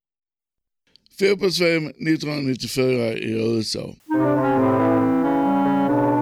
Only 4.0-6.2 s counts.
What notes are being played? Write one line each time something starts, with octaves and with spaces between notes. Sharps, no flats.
C3 D#4
D4
C3
C#4
A2 C4
E3
E3
C#3 C#4
G3
C#3
B2 D4